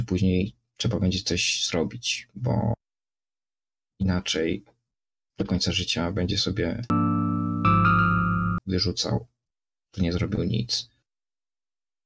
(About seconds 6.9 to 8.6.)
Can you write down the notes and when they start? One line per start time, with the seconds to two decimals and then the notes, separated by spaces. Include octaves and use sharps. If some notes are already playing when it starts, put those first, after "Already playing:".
Already playing: G#2 F3 A#3 D4 D6 E6
7.64 G#1 G#2 F3 D6 E6
7.85 D#6 F6
7.99 F6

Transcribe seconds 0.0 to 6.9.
później trzeba będzie coś zrobić, bo inaczej do końca życia będzie sobie